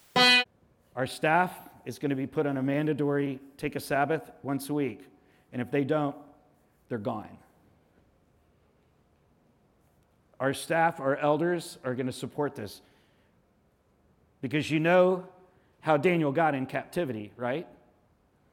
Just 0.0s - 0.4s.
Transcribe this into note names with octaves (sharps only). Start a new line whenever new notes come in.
B3